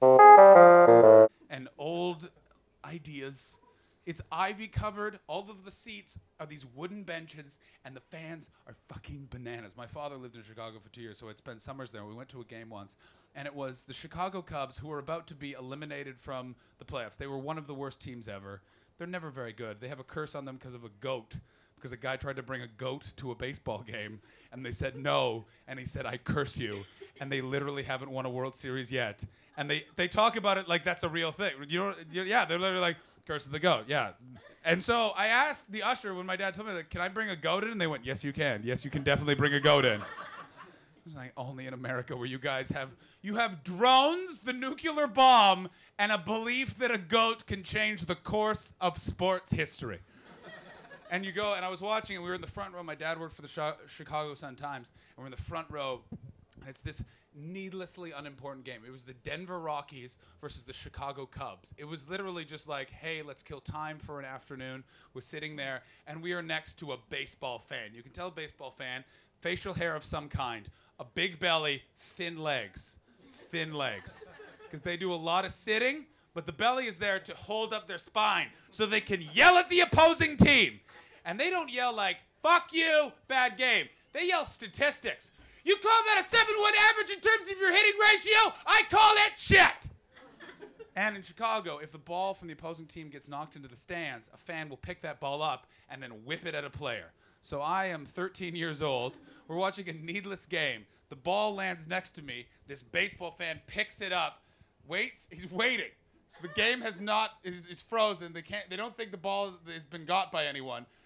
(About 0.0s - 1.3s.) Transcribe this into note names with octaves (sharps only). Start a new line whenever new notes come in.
C3
G#4
G3
F3
A#2
A2